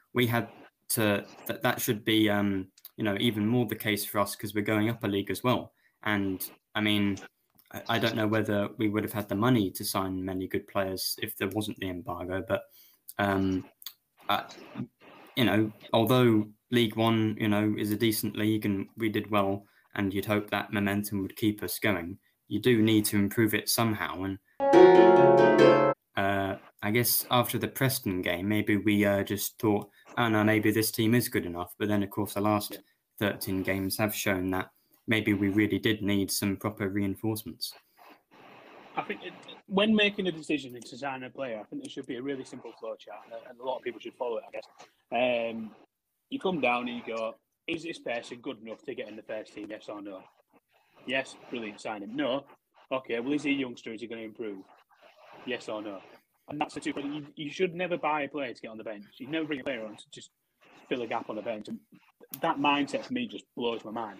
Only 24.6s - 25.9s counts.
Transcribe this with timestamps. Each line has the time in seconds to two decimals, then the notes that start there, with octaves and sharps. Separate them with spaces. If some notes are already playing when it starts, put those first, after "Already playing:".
Already playing: C#4
24.73 F3 F#4 A#4
24.95 A3 C#4 F4
25.16 C#3
25.37 A3 D#4
25.58 C#3 A4 C5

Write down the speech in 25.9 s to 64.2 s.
uh, I guess after the Preston game, maybe we uh, just thought, oh no, maybe this team is good enough. But then, of course, the last thirteen games have shown that maybe we really did need some proper reinforcements. I think it, when making a decision to sign a player, I think there should be a really simple flow chart, and a, and a lot of people should follow it. I guess um, you come down and you go, "Is this person good enough to get in the first team? Yes or no?" Yes, brilliant, sign him. No, okay. Well, is he a youngster? Is he going to improve? Yes or no? And that's the two. You, you should never buy a player to get on the bench. You never bring a player on to just fill a gap on the bench. And that mindset for me just blows my mind.